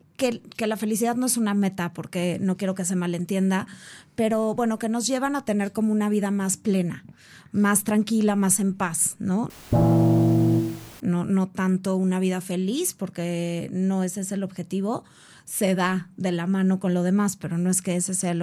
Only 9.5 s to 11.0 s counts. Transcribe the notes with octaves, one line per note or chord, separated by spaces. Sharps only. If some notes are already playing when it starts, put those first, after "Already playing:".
A#2 E3